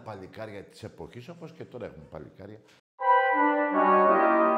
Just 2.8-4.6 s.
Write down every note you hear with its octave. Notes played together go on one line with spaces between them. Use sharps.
B4 C5 G5 B5
D4
G3 C#4 F#4 C#5 D#5 C#6
A#3 E4 F4 G4 D#5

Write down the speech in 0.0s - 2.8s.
παλικάρια της εποχής, όπως και τώρα έχουμε παλικάρια,